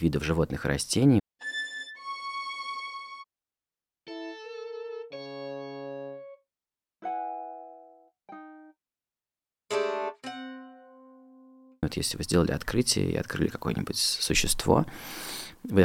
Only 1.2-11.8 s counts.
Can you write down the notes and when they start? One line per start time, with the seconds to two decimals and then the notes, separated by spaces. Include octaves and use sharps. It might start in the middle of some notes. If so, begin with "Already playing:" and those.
1.42 A6
1.99 C#6
4.08 E4 A4
4.46 A#4
5.13 C#3 C#5
7.02 E4 B4 F#5 G#5
8.29 D#4 G5
9.71 G#3 A3 D4 G4
10.24 C4 F#5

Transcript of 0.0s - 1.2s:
видов животных и растений.